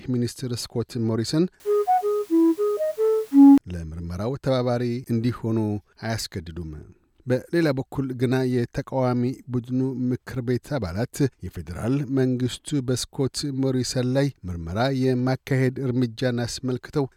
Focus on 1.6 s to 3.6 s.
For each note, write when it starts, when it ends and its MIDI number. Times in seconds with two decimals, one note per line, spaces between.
1.66 1.81 68
1.87 1.97 78
2.02 2.21 68
2.30 2.51 64
2.58 2.76 68
2.78 2.90 75
2.97 3.19 69
3.32 3.53 61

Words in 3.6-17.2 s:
ለምርመራው ተባባሪ እንዲሆኑ አያስገድዱም። በሌላ በኩል ግን የተቃዋሚ ቡድኑ ምክር ቤት አባላት የፌዴራል መንግስቱ በስኮት ሞሪሰን ላይ ምርመራ የማካሄድ እርምጃን አስመልክተው